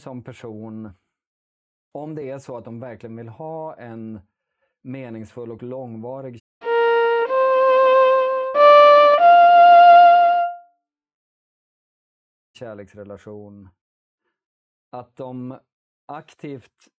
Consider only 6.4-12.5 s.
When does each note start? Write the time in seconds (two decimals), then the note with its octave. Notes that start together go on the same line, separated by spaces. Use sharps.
6.65 A#4
7.29 C5
8.56 D5
9.20 F5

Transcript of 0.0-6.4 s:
sån person, om det är så att de verkligen vill ha en meningsfull och långvarig